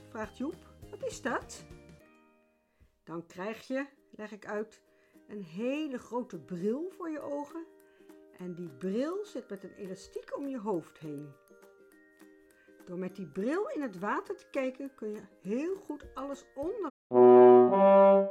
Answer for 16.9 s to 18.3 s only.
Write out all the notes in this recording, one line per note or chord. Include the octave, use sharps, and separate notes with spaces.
B2
G3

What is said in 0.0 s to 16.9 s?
vraagt Joep. Wat is dat? Dan krijg je, leg ik uit, een hele grote bril voor je ogen. En die bril zit met een elastiek om je hoofd heen. Door met die bril in het water te kijken kun je heel goed alles onder